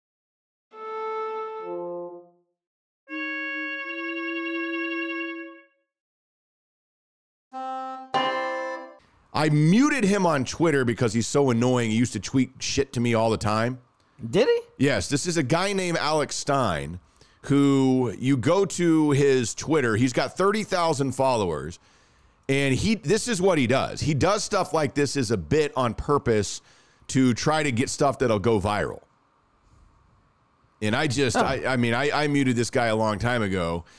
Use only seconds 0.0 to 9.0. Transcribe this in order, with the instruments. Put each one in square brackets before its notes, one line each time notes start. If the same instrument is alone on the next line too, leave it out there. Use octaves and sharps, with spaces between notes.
[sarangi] A4
[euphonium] F3
[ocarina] D#4 [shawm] C#5
[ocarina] E4
[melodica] C4
[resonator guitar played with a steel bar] C4 [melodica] E4 D5 [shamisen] G4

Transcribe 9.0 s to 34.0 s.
I muted him on Twitter because he's so annoying. He used to tweet shit to me all the time. Did he? Yes, this is a guy named Alex Stein who you go to his Twitter. He's got 30,000 followers. And he this is what he does. He does stuff like this as a bit on purpose to try to get stuff that'll go viral. And I just, oh. I, I mean, I, I muted this guy a long time ago.